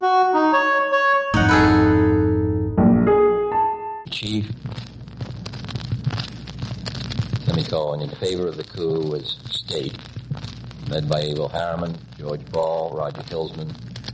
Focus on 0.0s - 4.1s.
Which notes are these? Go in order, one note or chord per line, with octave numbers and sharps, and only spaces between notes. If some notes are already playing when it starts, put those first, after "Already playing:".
F#4
D#4
C#5
C#5
G#1 F2 A2 D#4 F#5
G#4 A4 B4
A#1
G#4
A5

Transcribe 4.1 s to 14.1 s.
chief. Semicolon in favor of the coup was state, led by Averell Harriman, George Ball, Roger Hilsman,